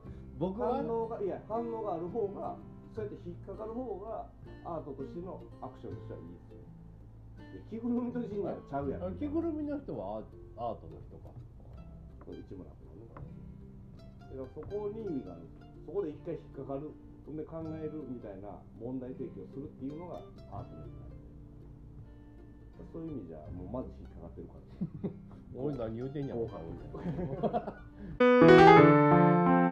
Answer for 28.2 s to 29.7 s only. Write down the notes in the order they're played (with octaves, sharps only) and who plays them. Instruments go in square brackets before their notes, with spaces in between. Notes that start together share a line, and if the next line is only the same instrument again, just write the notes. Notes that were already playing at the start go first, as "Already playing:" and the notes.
Already playing: [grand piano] B3
E3
F#4
G4
G#4
D3 A4
F3
C4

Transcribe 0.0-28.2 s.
僕は？反応がいや反応がある方がそうやって引っかかる方がアートとしてのアクションとしてはいいですよ着ぐるみとしてはちゃうやろ着ぐるみの人はアーアートの人かこれ市村君のねだからそこに意味があるそこで一回引っかかるほんで考えるみたいな問題提起をするっていうのがアートの意味なんでそういう意味じゃもうまず引っかかってるから。俺何言うてんやろ効果みたいな